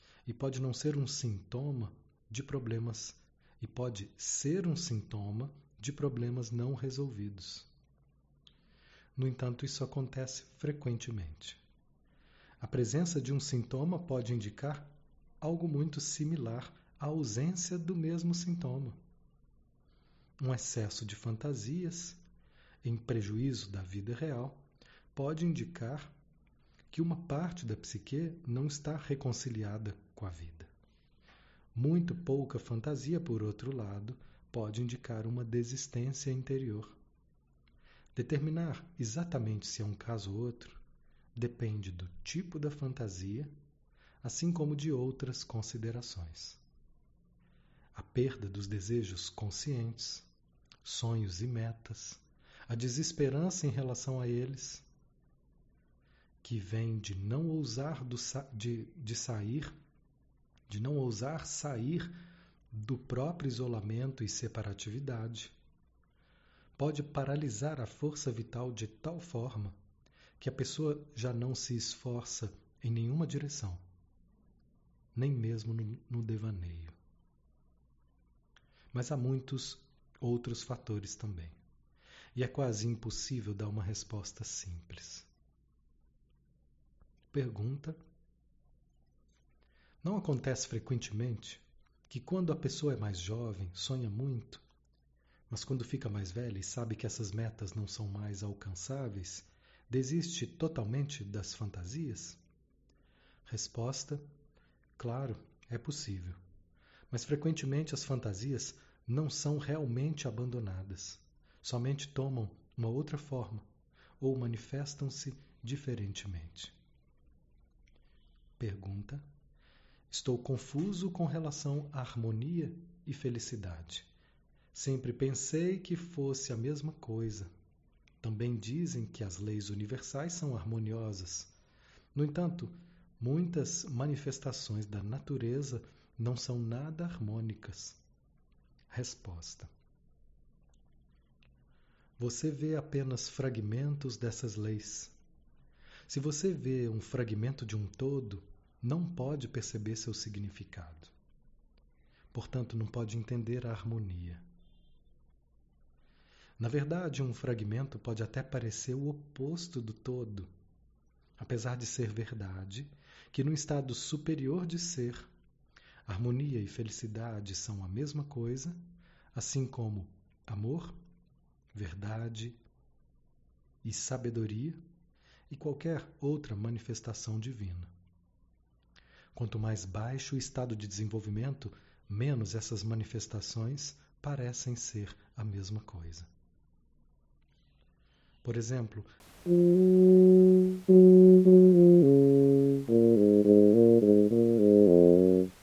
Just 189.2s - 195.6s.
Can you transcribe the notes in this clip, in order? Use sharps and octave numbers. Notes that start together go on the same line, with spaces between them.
F3
F#3
F#3
F#3
F3
C#3
A#2
G#2
G#2
A#2
G#2
A#2
G#2
F2
F#2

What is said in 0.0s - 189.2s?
e pode não ser um sintoma de problemas e pode ser um sintoma de problemas não resolvidos. No entanto, isso acontece frequentemente. A presença de um sintoma pode indicar algo muito similar à ausência do mesmo sintoma. Um excesso de fantasias, em prejuízo da vida real, pode indicar que uma parte da psique não está reconciliada com a vida. Muito pouca fantasia, por outro lado, pode indicar uma desistência interior. Determinar exatamente se é um caso ou outro depende do tipo da fantasia, assim como de outras considerações. A perda dos desejos conscientes, sonhos e metas, a desesperança em relação a eles, que vem de não ousar do, de, de sair, de não ousar sair do próprio isolamento e separatividade, pode paralisar a força vital de tal forma que a pessoa já não se esforça em nenhuma direção, nem mesmo no, no devaneio. Mas há muitos outros fatores também, e é quase impossível dar uma resposta simples. Pergunta: Não acontece frequentemente que quando a pessoa é mais jovem, sonha muito mas quando fica mais velha e sabe que essas metas não são mais alcançáveis, desiste totalmente das fantasias? Resposta: Claro, é possível. Mas frequentemente as fantasias não são realmente abandonadas, somente tomam uma outra forma ou manifestam-se diferentemente? Pergunta: Estou confuso com relação à harmonia e felicidade. Sempre pensei que fosse a mesma coisa. Também dizem que as leis universais são harmoniosas. No entanto, muitas manifestações da natureza não são nada harmônicas. Resposta: Você vê apenas fragmentos dessas leis. Se você vê um fragmento de um todo, não pode perceber seu significado. Portanto, não pode entender a harmonia. Na verdade, um fragmento pode até parecer o oposto do todo, apesar de ser verdade que no estado superior de ser, harmonia e felicidade são a mesma coisa, assim como amor, verdade e sabedoria e qualquer outra manifestação divina. Quanto mais baixo o estado de desenvolvimento, menos essas manifestações parecem ser a mesma coisa. Por exemplo,